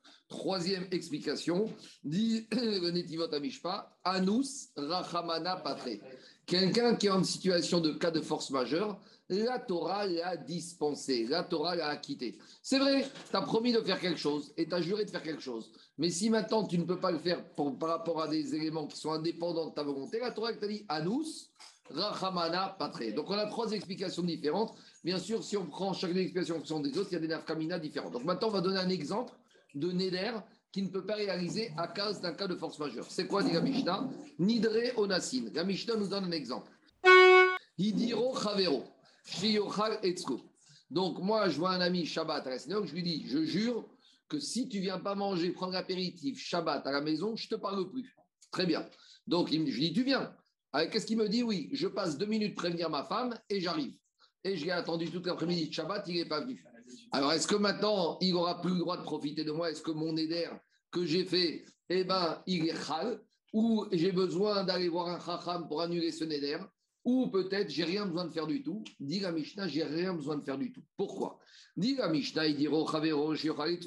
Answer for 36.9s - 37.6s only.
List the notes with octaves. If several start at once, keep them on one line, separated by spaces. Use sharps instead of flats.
F#4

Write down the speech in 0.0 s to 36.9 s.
Troisième explication, dit le Netivot Amishpa, Anus Rachamana Patre. Quelqu'un qui est en situation de cas de force majeure, la Torah l'a dispensé, la Torah l'a acquitté. C'est vrai, tu as promis de faire quelque chose et tu as juré de faire quelque chose. Mais si maintenant tu ne peux pas le faire par rapport à des éléments qui sont indépendants de ta volonté, la Torah t'a dit Anus Rachamana Patre. Donc on a trois explications différentes. Bien sûr, si on prend chaque explication qui sont des autres, il y a des nafkamina différents. Donc maintenant, on va donner un exemple de Neder qui ne peut pas réaliser à cause d'un cas de force majeure. C'est quoi, dit la Mishnah? Nidre Onassin. La nous donne un exemple.